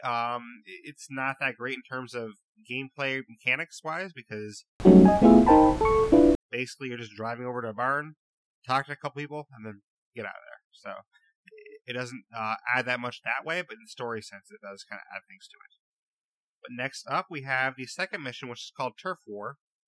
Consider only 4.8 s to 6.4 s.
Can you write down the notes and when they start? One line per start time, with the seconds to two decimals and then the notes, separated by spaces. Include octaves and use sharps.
4.85 F#3 G3 A3 C#4 D#4 F#4
5.05 D#5 G#5
5.22 A3 B3 E4 F4 G#4 E5
5.46 D#4 A#4 C5 G5 A5 B5
5.81 A4 C#6
6.12 D4 E4 F4 B4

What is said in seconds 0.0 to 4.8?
Um, it's not that great in terms of gameplay mechanics wise because